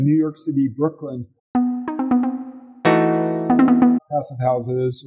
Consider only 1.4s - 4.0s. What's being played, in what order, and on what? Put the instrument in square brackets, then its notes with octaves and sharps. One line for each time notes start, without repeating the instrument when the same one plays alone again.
[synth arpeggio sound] B3
D#4
C4
B3
C4
[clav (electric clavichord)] E3 A3 D#4 F#4
[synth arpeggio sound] B3
C4
B3
B3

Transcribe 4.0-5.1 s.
passive houses,